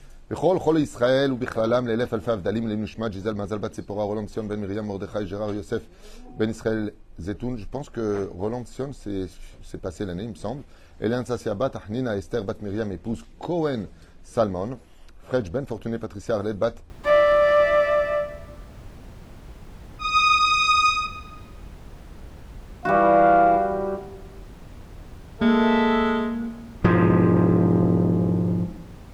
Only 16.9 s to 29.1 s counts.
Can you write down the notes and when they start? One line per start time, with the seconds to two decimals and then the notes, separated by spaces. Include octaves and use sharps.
17.04 D5 E5
19.98 D#6
22.85 E3 G3 E4 F#4 F5
25.41 G#3 A#3 A4 E5
26.84 E1 G#2 F3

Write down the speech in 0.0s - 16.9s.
בכל חול ישראל ובכללם לאלף אלפי הבדלים לנשמת ג'יזל מזל בת ציפורה, רולנד ציון בן מרים, מרדכי, ג'רר, יוסף, Ben Israël Zetoun. Je pense que Roland Sion s'est passé l'année, il me semble. Hélène Sassiabat, Ahnina, Esther, Bat Miriam, épouse Cohen Salmon. Fredj Ben Fortuné, Patricia Arlet, Bat